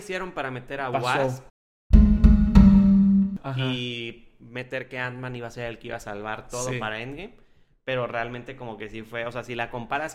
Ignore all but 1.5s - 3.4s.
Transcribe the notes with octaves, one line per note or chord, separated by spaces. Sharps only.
G#3
G#3
G3